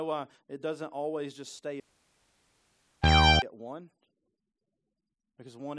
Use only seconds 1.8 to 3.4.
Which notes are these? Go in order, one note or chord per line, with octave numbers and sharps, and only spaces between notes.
D#2 G5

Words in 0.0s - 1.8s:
why it doesn't always just stay